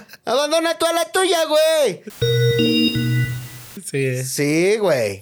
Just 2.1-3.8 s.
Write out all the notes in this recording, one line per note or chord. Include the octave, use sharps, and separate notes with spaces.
B2 A#4
A#3 D#4
B2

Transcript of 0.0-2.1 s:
Abandona tú a la tuya, güey.